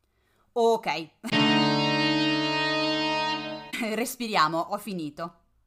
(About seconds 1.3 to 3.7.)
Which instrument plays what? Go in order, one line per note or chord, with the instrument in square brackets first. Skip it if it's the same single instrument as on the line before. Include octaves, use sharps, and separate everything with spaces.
[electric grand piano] D3 A3 [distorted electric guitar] D#4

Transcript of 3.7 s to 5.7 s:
respiriamo, ho finito.